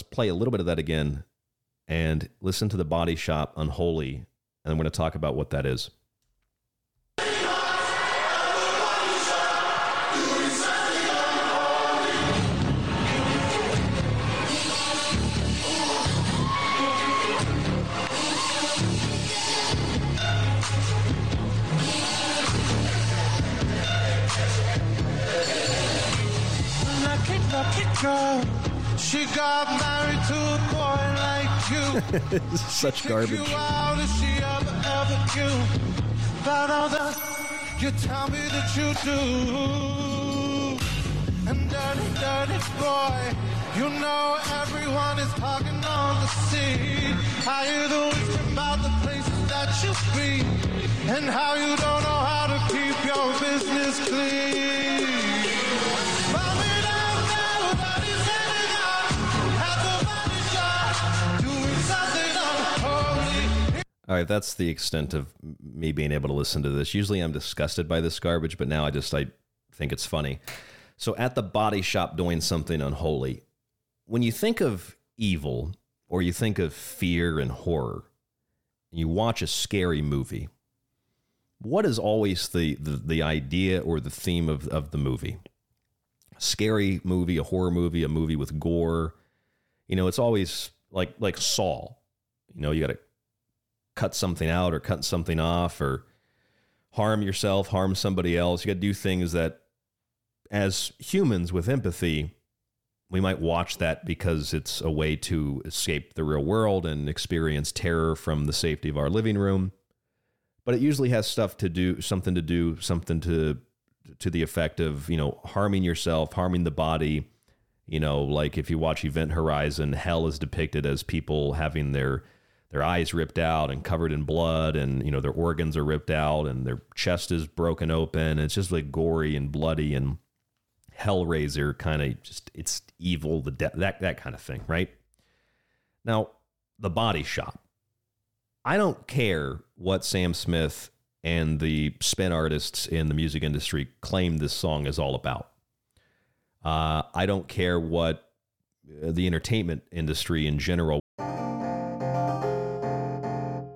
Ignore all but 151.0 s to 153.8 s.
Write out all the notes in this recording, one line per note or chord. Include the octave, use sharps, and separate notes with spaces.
C2 C3 F3 D4
D#4
A#3 D4
C2 C3 F3
C2 C3 F3
D4 F4
D#4 G4
C2 C3 F3 F4 G#4
D2 C3 F3
D2 C3 F3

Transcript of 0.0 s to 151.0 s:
play a little bit of that again and listen to the body shop unholy. And I'm going to talk about what that is. Girl. She got married to a boy like you. this is such garbage. You out if she ever, ever knew about all that you tell me that you do. And dirty, dirty boy, you know everyone is talking on the scene. I hear the about the places that you be and how you don't know how to keep your business clean. All right, that's the extent of me being able to listen to this. Usually I'm disgusted by this garbage, but now I just I think it's funny. So at the body shop doing something unholy. When you think of evil or you think of fear and horror, and you watch a scary movie, what is always the, the, the idea or the theme of, of the movie? A scary movie, a horror movie, a movie with gore. You know, it's always like like Saw. You know, you got to cut something out or cut something off or harm yourself, harm somebody else. You got to do things that, as humans with empathy, we might watch that because it's a way to escape the real world and experience terror from the safety of our living room. But it usually has stuff to do, something to do, something to to the effect of you know harming yourself, harming the body. You know, like if you watch Event Horizon, hell is depicted as people having their their eyes ripped out and covered in blood and you know their organs are ripped out and their chest is broken open. It's just like gory and bloody and hellraiser kind of just it's evil the de- that that kind of thing right? Now the body shop. I don't care what sam smith and the spin artists in the music industry claim this song is all about. Uh, i don't care what Uh, the entertainment industry in general